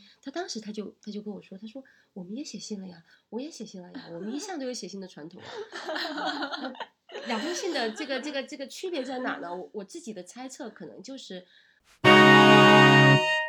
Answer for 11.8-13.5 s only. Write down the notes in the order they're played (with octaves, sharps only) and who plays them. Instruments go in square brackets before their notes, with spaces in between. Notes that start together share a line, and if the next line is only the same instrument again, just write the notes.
[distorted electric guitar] C#3 C#5 [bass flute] G#3 [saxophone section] D#4 F#4 [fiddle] D#5 A#5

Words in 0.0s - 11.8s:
他当时他就他就跟我说，他说我们也写信了呀，我也写信了呀，我们一向都有写信的传统啊。两封信的这个这个这个区别在哪呢？我我自己的猜测可能就是，